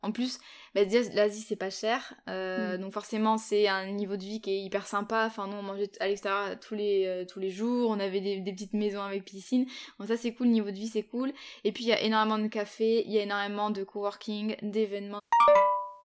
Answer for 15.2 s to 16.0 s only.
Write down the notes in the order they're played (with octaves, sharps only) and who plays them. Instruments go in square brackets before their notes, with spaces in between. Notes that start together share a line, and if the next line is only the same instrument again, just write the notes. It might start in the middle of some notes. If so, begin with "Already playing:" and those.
[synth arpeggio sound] A#5
D6
D5
B5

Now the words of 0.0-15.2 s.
En plus, bah, l'Asie c'est pas cher, euh, mm. donc forcément c'est un niveau de vie qui est hyper sympa. Enfin nous on mangeait à l'extérieur tous les tous les jours, on avait des, des petites maisons avec piscine. Bon ça c'est cool, le niveau de vie c'est cool. Et puis il y a énormément de cafés, il y a énormément de coworking, d'événements